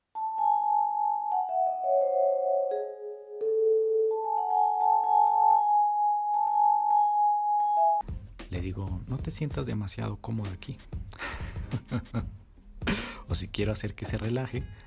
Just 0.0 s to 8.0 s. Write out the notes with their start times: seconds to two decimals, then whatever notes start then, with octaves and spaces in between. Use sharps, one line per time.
0.15 A5
0.38 G#5
1.32 F#5
1.49 E5
1.67 D#5
1.84 C#5
2.01 C5
2.71 G#4
3.41 A4
4.11 A5
4.24 G#5
4.38 F#5
4.50 G#5
4.81 A5
5.04 G#5
5.27 A5
5.51 G#5
6.34 A5
6.47 G#5
6.61 A5
6.91 G#5
7.60 G#5
7.77 E5